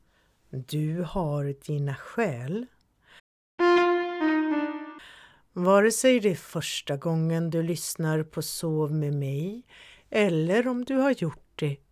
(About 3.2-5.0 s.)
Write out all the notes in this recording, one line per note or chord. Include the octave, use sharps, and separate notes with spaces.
F4
D#4
D4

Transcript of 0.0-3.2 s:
Du har dina skäl.